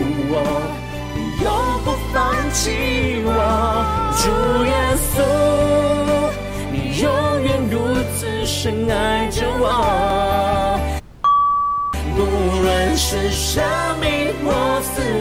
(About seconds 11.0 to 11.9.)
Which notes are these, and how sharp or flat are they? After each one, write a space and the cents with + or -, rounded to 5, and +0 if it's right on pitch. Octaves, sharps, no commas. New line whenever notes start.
D6 -40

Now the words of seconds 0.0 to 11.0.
我。永不放弃我，主耶稣，你永远如此深爱着我，